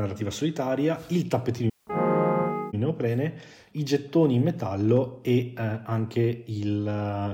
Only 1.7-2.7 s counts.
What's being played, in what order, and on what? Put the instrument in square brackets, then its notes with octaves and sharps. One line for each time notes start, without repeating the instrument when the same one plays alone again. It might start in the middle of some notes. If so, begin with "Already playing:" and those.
[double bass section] D#3 F#3 A#3 [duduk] F3 [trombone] G#3 [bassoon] G#4